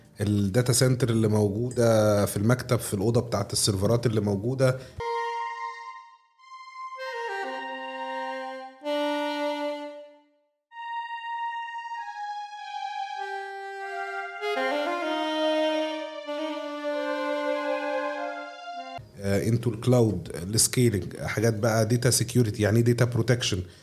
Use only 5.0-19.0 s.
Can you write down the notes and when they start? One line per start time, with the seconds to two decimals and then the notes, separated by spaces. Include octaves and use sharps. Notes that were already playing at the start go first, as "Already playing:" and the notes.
Already playing: A#4 C6
5.12 A#5
6.36 C6
6.98 C5 A#5
7.13 A#4
7.29 G4
7.44 C4
7.60 C4 A#5
8.84 D4 A#5
10.70 A#5
11.93 G#5
12.55 G5
13.17 G4
13.79 F5
14.40 G#4 F5
14.56 C4
14.72 D4
14.87 F4
15.02 D#4 D#5
15.65 D5
16.27 D4
16.39 D#4
16.50 D4
16.88 C5
17.50 G#5
18.13 F5
18.74 C4